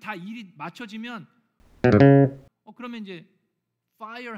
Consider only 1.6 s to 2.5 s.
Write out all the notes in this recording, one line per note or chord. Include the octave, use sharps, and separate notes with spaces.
B2
G#2
C#3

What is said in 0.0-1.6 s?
다 일이 맞춰지면